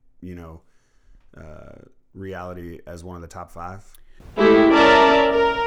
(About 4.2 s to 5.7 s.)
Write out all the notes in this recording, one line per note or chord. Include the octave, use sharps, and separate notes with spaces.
G#3 A3 E4 G4 A4
C#4 A#4 D5 E5 A5
A#4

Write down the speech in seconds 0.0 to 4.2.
you know, uh, reality as one of the top five?